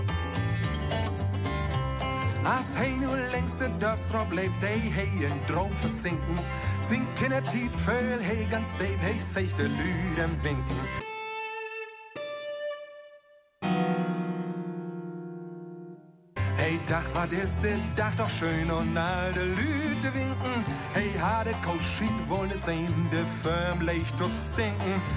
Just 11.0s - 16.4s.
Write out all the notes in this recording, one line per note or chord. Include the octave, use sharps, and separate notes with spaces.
A4
D5
D#3 F3 F#3 B3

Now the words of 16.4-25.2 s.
Hey, Dach, wat is dit Dach doch schön und all de Lüde winken. Hey, ha de Koschit wohl ne sehen, de Firm leicht durch stinken.